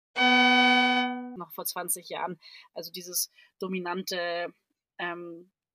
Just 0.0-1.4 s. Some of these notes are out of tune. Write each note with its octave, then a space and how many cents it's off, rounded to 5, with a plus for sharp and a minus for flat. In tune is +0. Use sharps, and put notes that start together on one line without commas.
B3 +0 F#5 +40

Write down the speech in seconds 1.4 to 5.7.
noch vor 20 Jahren. Also dieses dominante ähm,